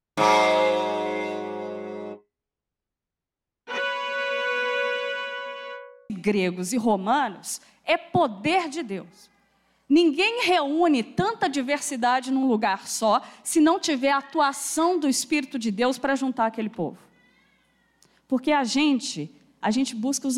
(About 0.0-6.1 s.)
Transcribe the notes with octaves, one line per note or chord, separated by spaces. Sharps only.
G#2 F#3
B4 C#5